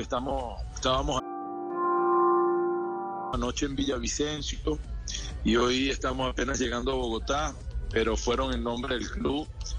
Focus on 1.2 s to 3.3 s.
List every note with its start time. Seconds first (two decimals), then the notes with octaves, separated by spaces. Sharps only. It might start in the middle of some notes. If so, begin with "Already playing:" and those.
Already playing: G2 D3 F4 G4
1.41 A#2 G3
1.70 F3 F4
1.83 G3 G4
1.97 G2 D3 F3 G3 F4
2.12 D3 D4
2.55 A#2 G3
2.83 G3
3.11 A#2 F3